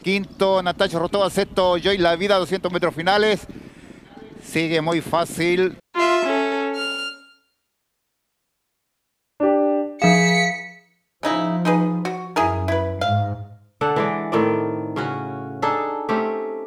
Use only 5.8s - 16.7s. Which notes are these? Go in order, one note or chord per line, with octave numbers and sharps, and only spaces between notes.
F4 E5
C#4 A4
F6
D4 G4
F3 G#4 F5 B6 C#7
C#3 F3 D#4 E4
D#4 G#4 B4
F#4
F#2 E4 G#4 A#4
E4 B4
G#2 F5
D3 D4 A4 F#5
E3 G#3 D5
A2 D#3 C4 D5
C#3 C#4 F#4
D4 D#4 G#4 A4
A3 C4 C#4 G4